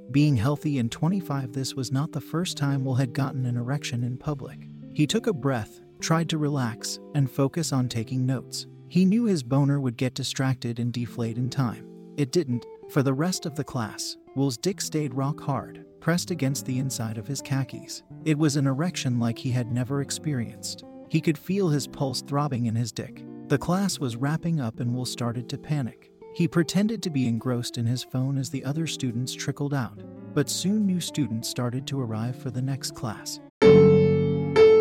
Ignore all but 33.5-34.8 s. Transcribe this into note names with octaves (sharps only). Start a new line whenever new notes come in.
G2 D3 F#3 A#3 C#4 A4
A4